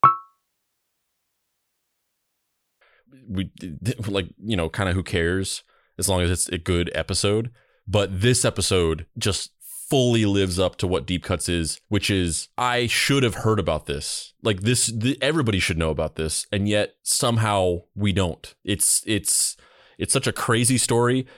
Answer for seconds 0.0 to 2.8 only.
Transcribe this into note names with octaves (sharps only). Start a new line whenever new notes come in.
C#6 E6